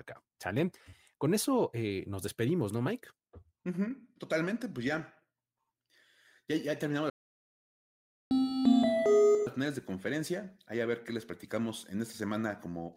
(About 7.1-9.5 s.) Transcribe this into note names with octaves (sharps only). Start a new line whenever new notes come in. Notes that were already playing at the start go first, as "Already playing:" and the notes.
C4
A#3
E5
G#4